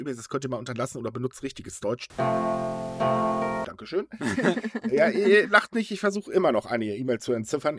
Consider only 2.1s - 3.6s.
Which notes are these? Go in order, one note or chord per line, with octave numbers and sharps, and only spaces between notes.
C3 F3 A3
C3 F3 A3 A#4
A#4